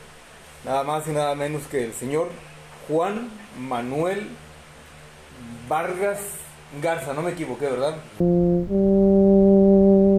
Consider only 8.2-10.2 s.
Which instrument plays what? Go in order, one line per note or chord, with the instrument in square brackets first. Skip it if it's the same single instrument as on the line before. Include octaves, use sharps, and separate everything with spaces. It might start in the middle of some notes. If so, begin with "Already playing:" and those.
Already playing: [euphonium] F3
G3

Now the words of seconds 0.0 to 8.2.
nada más y nada menos que el señor Juan Manuel Vargas Garza, no me equivoqué, ¿verdad?